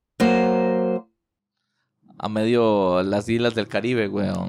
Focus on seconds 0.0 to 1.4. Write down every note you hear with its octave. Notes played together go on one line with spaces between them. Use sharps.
F#3 A#3 C5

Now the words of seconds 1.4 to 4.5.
a medio las islas del Caribe, weón.